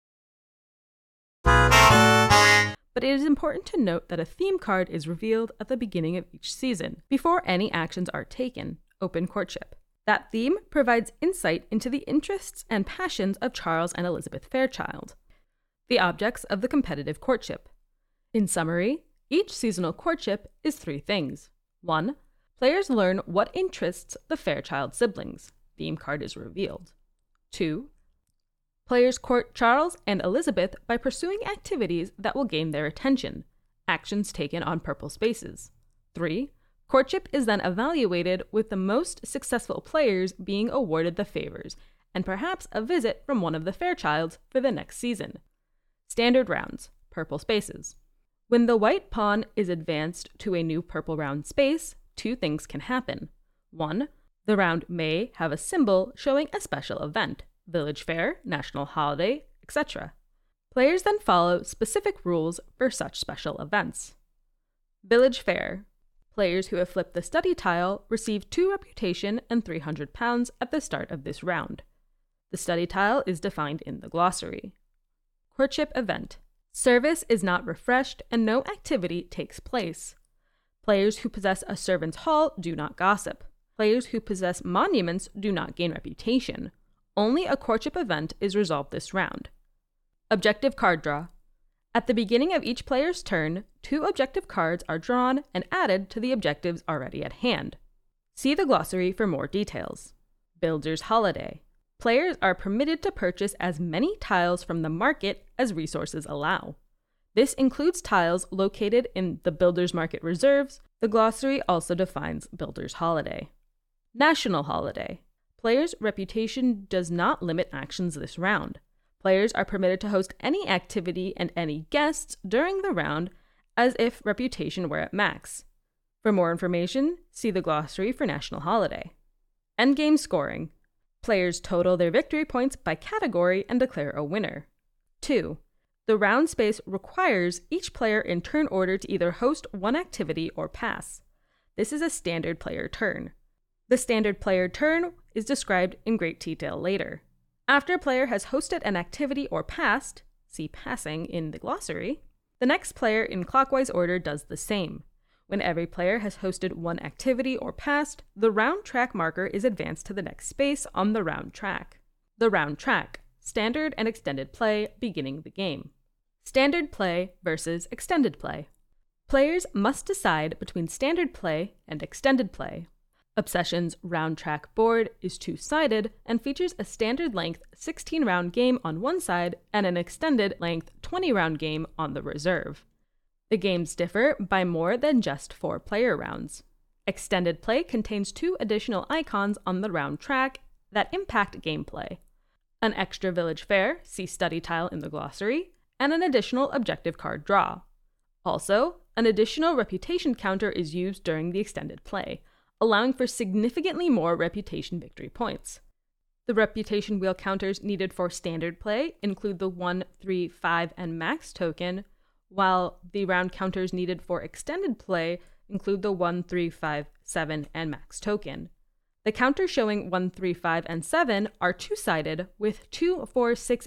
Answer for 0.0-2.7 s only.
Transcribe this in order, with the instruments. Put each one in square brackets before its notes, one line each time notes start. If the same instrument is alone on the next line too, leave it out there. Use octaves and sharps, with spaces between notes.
[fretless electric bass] B1 [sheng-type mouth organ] F4 G#4 B4
[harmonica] A3 C4 A#4 [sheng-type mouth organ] D6
[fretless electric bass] A2 A3 [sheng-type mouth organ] F#4 D5 [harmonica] A4
[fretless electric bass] G#2 [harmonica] G#3 C#4 [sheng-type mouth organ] G#5